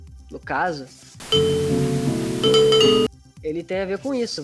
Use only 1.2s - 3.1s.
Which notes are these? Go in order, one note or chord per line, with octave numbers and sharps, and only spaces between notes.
F#1 F#2 D3 A4
D2 C#3 F#3 B3
B2 F#3 A3 E4
C#3 G#3 D4 F#4 A4 B4
A4
A4
B2 G#3 B3 D4 G#4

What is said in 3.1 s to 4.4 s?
ele tem a ver com isso.